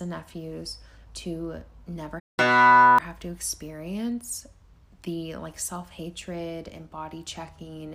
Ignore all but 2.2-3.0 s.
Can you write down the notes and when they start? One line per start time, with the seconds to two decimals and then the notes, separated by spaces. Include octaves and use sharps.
2.39 B2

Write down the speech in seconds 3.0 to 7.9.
have to experience the like self-hatred and body checking